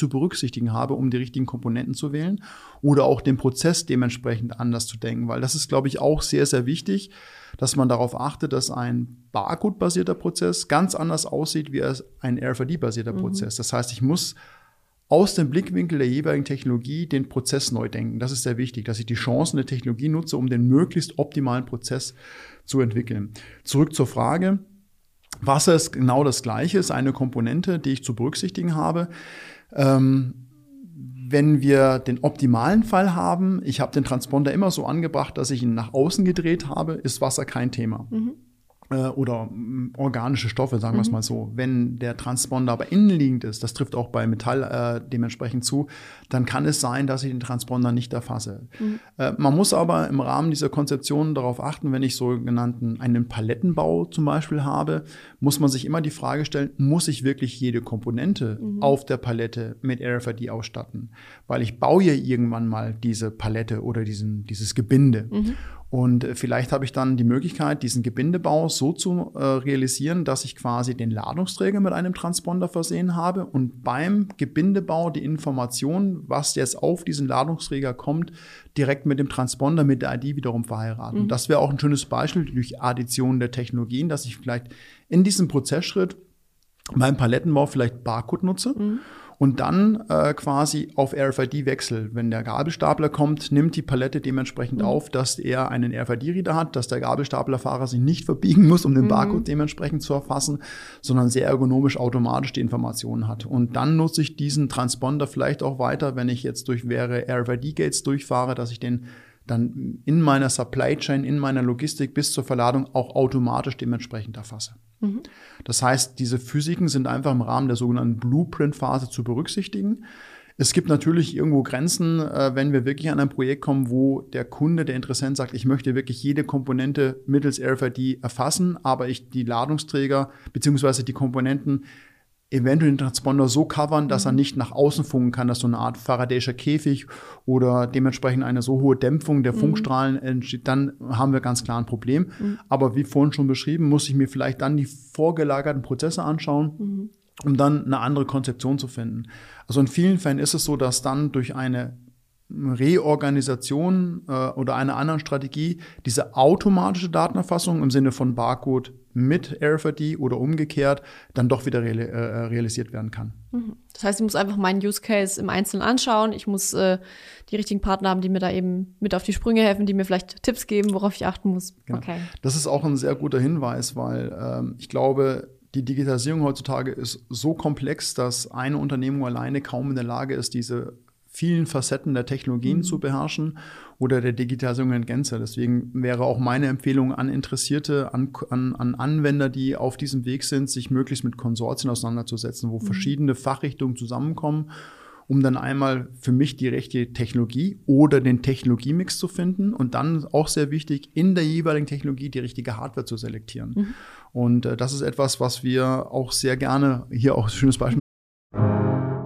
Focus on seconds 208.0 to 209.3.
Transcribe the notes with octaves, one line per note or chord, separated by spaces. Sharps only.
F2 G#2 C3